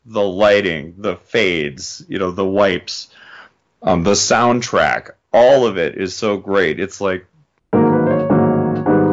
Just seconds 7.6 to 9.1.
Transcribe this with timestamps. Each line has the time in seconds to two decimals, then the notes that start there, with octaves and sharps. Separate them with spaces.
7.73 A1 G#2 D#3 F#3 A#3 A#4
7.92 B4
8.06 C5
8.11 C#5
8.30 A1 G#2 D#3 F#3 A#3
8.86 G#2 D#3 G3 B3